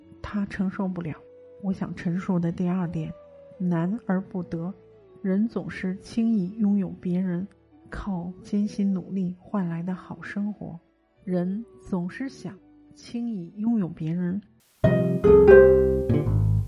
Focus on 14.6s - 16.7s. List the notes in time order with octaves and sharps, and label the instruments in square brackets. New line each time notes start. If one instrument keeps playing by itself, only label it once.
[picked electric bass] C3 F3 G3 [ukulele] D#5
[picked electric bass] C2 F2 [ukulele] G#4 A4
[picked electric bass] C2 [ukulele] G4 C5
[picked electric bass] A#2 D3
G#1